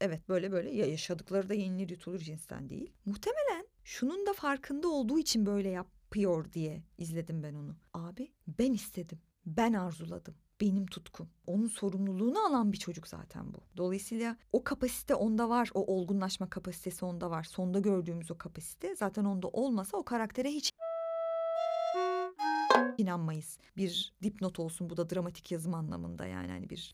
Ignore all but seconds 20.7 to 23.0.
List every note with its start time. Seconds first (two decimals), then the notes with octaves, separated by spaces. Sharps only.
20.81 E5
21.56 F5
21.95 F#4
22.39 D#4 G#5
22.70 B3 C5 C#5